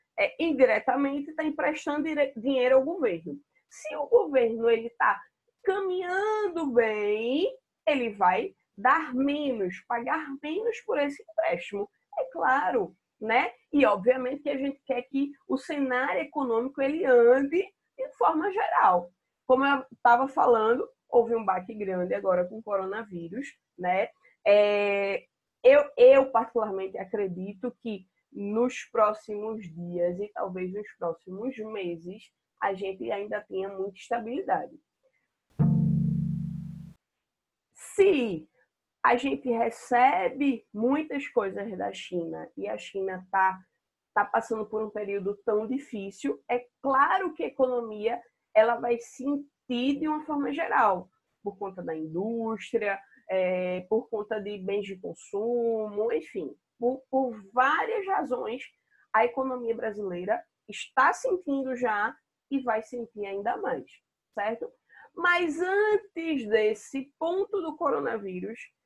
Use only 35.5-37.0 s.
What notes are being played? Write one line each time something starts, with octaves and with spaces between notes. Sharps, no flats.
D#1 D3 F3 A3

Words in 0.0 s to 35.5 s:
é, indiretamente, está emprestando dinheiro ao governo. Se o governo ele está caminhando bem, ele vai dar menos, pagar menos por esse empréstimo. É claro, né? E obviamente que a gente quer que o cenário econômico ele ande de forma geral. Como eu estava falando, houve um baque grande agora com o coronavírus, né? É, eu, eu, particularmente, acredito que nos próximos dias e talvez nos próximos meses a gente ainda tenha muita estabilidade.